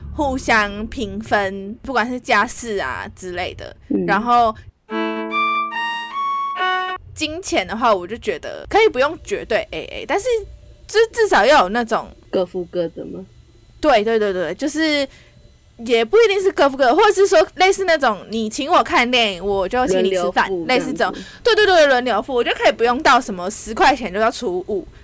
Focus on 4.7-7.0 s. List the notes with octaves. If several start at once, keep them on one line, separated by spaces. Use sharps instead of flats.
A3 E4
D6
A#5
C#6
F#4 F#5